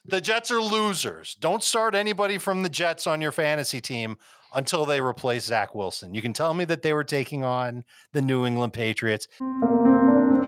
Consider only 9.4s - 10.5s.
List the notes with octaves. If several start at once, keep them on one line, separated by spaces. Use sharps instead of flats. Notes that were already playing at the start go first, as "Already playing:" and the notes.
Already playing: C4
A#3
C4
D4
C4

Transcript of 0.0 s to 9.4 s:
The Jets are losers. Don't start anybody from the Jets on your fantasy team until they replace Zach Wilson. You can tell me that they were taking on the New England Patriots.